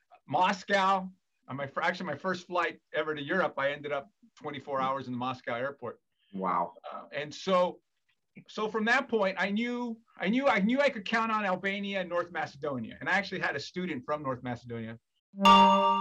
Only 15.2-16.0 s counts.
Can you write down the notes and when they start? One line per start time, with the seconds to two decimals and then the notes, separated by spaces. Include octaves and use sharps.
15.36 G3
15.45 A#5 D6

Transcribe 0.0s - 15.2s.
Moscow. On my actually my first flight ever to Europe, I ended up 24 hours in the Moscow airport. wow. Uh, and so so from that point i knew i knew i knew i could count on albania and north macedonia and i actually had a student from north macedonia